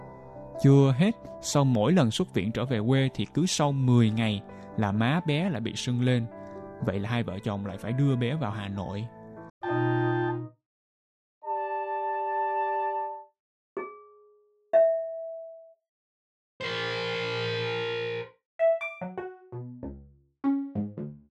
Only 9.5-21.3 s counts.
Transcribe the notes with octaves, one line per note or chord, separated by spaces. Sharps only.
B2 D#4 F4 G5 A5
G4 D5 A5
G#4
E5
A#4 C5
E5
D6
F#3
F#4
B2
C#2
C#4
G#2
D2